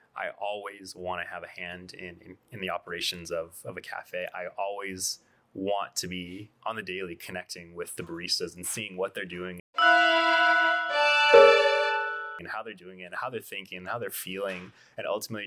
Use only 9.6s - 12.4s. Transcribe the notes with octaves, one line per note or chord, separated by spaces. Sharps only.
E4 F5 E6 F#6
D5 A5
G#4 A#4 C#5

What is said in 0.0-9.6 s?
I always want to have a hand in, in, in the operations of, of a cafe. I always want to be on the daily connecting with the baristas and seeing what they're doing